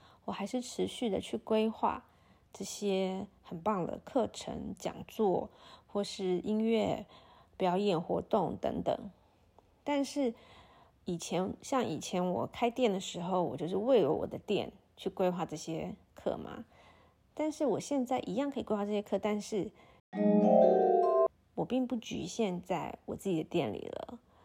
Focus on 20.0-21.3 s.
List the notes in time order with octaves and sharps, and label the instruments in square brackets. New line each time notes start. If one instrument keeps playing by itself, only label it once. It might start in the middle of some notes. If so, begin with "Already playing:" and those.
[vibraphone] F#3 G#3 A3 D#4 G#4 D#5
C5 D5 E5 F#5 G5
F#4 G4 A4 A#4
F5
G4 A#4 E5 C6